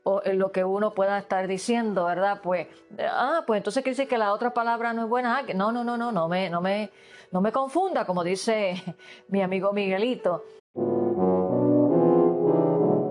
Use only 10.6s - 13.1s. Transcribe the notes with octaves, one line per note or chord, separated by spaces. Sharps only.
A2 D3 G#3 B3 F4 F#4
F#2
B2 D4
E3 F3 B3 C4 F4 G#4
C#3 E3 D4 D#4 G4 G#4
B2 D3 E3 F#3 G3 A3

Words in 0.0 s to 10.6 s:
eh, lo que uno pueda estar diciendo, ¿verdad? Pues, ah, pues entonces quiere decir que la otra palabra no es buena. Ah, no, no, no, no, no me, no me, no me confunda, como dice mi amigo Miguelito.